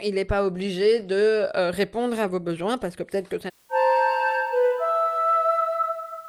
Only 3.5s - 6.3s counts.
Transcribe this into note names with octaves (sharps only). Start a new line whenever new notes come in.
C5 A5 A#5 G6
B4
E5 E6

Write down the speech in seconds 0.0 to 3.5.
Il n'est pas obligé de euh, répondre à vos besoins parce que peut-être que ça